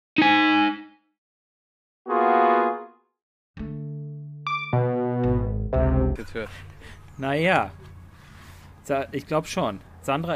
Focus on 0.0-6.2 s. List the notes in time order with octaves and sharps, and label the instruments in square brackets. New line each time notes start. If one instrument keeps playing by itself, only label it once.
[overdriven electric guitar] D#4 G#5
[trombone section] A#3 B3 F4 F#4 G#4
[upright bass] D3 A3
[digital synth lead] D6
B2
[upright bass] G#1
[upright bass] G1 C#2 [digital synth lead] C3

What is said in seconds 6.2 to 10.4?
jetzt hört. Naja, ich glaube schon. Sandra